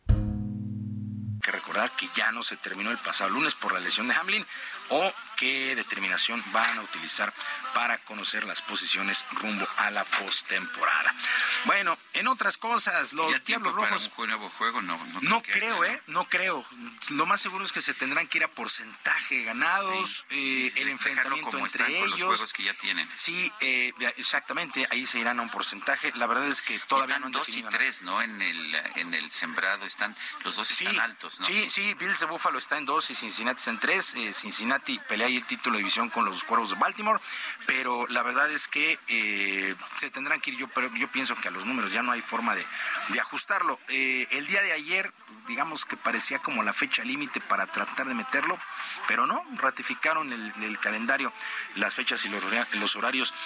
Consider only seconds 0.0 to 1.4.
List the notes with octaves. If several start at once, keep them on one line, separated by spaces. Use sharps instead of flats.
G#2 B2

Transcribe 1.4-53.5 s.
que recordar que ya no se terminó el pasado lunes por la lesión de Hamlin o qué determinación van a utilizar para conocer las posiciones rumbo a la postemporada. Bueno, en otras cosas, los Diablos Rojos. un nuevo juego? No, no, creo, ¿eh? No creo. Lo más seguro es que se tendrán que ir a porcentaje ganados, eh, el enfrentamiento entre ellos. los juegos que ya tienen. Sí, eh, exactamente. Ahí se irán a un porcentaje. La verdad es que todavía están no dos y tres, ¿no? En el en el sembrado están los dos están altos, ¿no? Sí, sí. Bills de Buffalo está en dos y Cincinnati está en tres. Eh, Cincinnati pelea ahí el título de división con los Cuervos de Baltimore, pero la verdad es que eh, se tendrán que ir. Yo, pero yo pienso que a los números ya no hay forma de, de ajustarlo. Eh, el día de ayer, digamos que parecía como la fecha límite para tratar de meterlo, pero no, ratificaron el, el calendario, las fechas y los, los horarios